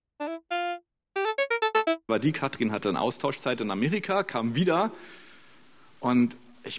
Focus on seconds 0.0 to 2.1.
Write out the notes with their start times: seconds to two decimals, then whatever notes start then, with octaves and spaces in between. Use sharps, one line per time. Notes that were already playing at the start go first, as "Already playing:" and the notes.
0.20 D4
0.27 E4
0.51 F4
1.16 G4
1.25 A4
1.38 C#5
1.51 A#4
1.62 A4
1.75 A4
1.87 E4